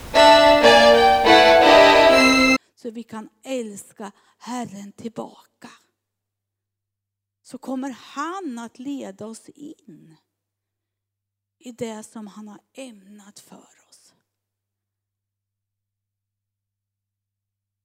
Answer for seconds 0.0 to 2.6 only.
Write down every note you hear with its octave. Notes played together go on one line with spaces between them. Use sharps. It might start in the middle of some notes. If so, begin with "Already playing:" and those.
D4 E5
A#3 D5 G#5
G5
A3 E4 B4 F#5
D4 E4 G4 A#4 D#5 E5
C4 E6 C7